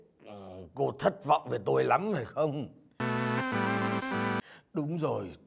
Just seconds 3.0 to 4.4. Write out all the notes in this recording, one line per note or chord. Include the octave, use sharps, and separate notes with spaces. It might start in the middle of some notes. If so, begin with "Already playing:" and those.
Already playing: B2 A3
C4
A2 G3 B3
C4
C4
C4
C4
A2 G3 B3